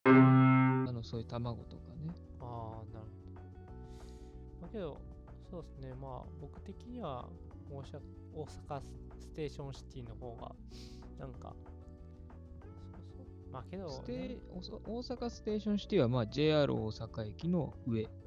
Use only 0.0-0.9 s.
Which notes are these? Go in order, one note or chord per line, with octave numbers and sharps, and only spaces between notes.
C3